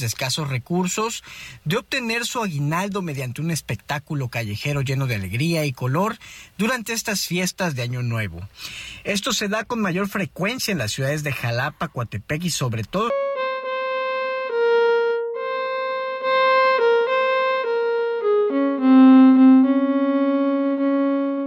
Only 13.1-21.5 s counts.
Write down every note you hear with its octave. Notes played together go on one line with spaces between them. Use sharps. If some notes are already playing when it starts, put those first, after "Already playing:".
Already playing: C#5
C5
C5
A#4
C5
C5
A#4
C5
A#4
G#4
C#4
C4
C4
C#4
C#4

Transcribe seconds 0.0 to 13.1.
de escasos recursos de obtener su aguinaldo mediante un espectáculo callejero lleno de alegría y color durante estas fiestas de Año Nuevo. Esto se da con mayor frecuencia en las ciudades de Jalapa, Coatepec y sobre todo